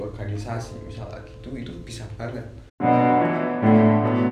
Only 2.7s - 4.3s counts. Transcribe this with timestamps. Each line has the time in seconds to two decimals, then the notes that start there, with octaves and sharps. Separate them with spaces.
2.80 B2 D3 F#3 D4
3.20 E3 B3 E4
3.62 A2 D3 A3 D4
4.03 B2 F#3 B3